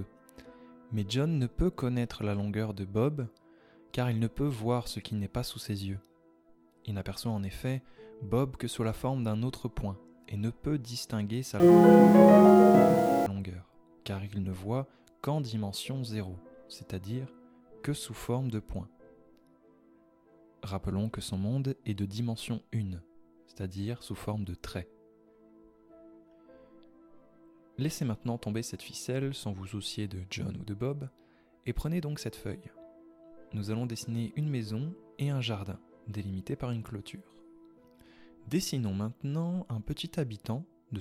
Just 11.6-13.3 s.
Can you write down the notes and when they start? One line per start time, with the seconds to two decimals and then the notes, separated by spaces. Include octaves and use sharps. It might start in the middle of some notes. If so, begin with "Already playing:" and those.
Already playing: F3
11.68 G#3
11.83 G#3 B4
11.99 E3
12.14 G#3 C#5
12.29 F#3 D#5
12.44 F#3 F5
12.59 A#3 D#5
12.74 E3 E5
12.90 E3
12.97 F5
13.05 C#4